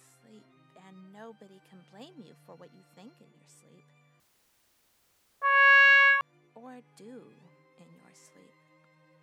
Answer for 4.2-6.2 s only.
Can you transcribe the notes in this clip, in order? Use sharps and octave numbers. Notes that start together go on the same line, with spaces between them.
C#5